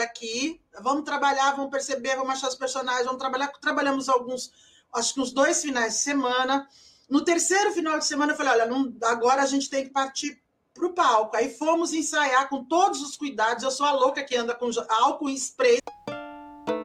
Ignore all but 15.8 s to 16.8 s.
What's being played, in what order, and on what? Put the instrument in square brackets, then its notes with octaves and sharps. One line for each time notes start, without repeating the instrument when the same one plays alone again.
[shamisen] G#5
[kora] D4 F5 [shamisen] D5
[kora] A3 [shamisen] D#4 B4